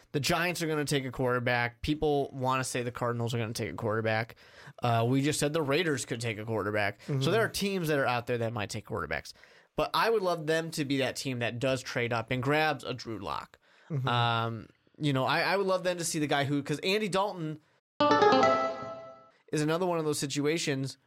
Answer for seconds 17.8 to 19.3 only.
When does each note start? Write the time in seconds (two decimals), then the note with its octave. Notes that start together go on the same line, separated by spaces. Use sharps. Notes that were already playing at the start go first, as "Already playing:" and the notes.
18.00 D4
18.11 A4
18.22 G#4
18.32 C4
18.43 E5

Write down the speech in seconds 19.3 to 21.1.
is another one of those situations.